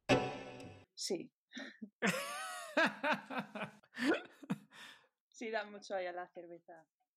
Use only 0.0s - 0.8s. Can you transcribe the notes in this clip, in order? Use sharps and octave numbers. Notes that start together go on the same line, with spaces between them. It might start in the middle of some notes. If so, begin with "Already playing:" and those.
G3 C#4 F#4 A4 B4